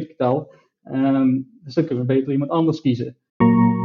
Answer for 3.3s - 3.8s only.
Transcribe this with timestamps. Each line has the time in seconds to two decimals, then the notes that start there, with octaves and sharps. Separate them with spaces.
3.40 A#2 F#3 A#3 A#5 C#6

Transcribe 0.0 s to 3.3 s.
ik het al. Ehm, dus dan kunnen we beter iemand anders kiezen.